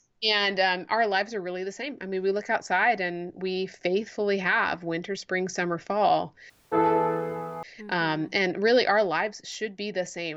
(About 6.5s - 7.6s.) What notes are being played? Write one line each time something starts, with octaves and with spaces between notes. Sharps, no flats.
E3 B3 E4 G#4 A4